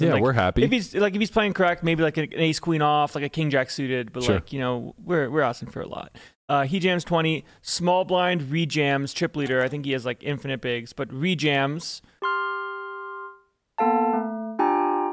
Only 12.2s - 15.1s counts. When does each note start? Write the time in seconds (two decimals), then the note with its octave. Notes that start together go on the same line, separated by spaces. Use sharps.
12.22 G4 C6 F6
13.78 A#3 B3 A4 F5 A5
14.13 A3
14.59 D4 F4 G4 G5 G#5 A#5